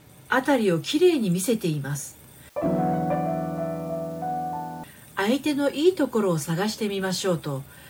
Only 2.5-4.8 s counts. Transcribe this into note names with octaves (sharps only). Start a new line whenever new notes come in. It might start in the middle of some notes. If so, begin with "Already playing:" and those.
D5
E2 D3 F#3 E5
F#5
F#5
D5
E5
E5
E5
F#5
A5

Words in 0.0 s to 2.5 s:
辺りをきれいに見せています。